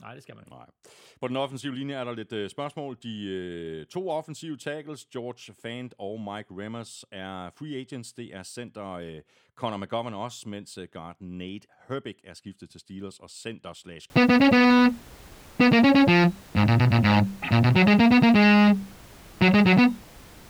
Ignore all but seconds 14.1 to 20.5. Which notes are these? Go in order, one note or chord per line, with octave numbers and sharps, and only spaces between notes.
B3
B3
C#4
B3
B3
A#3
C#4
C#4
F3
G#2
A#2
B2
A#2
G#2
A#2
B2
F#3
G#3
A#3
B3
A#3
G#3
F#3
G#3
F#3
B3